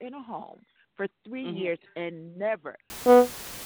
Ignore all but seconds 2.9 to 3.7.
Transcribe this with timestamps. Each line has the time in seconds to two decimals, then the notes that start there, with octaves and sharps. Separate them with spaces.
3.06 B3